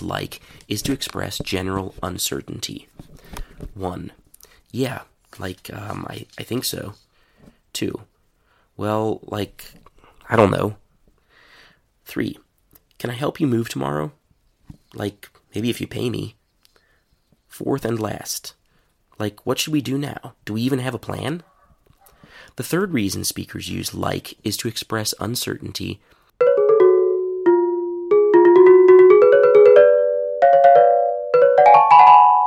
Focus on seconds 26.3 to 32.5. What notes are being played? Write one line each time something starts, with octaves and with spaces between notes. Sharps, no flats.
B4
C#5
G#4
A4
F#4
F4
G#4
F4
F4
F#4
F#4
F#4
F#4
G#4
B4
C#5
B4
G#4
B4
B4 D5
C#5 F5
C#5
C#5 F5
B4 D5
B4
C#5
D5 F#5
F5 G#5
A5 C#6
G#5 B5
F#5 A5
G#5 B5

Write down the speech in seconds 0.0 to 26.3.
like is to express general uncertainty. 1. Yeah, like, um, I, I think so. 2. Well, like, I don't know. Three, can I help you move tomorrow? Like, maybe if you pay me. Fourth and last, like, what should we do now? Do we even have a plan? The third reason speakers use like is to express uncertainty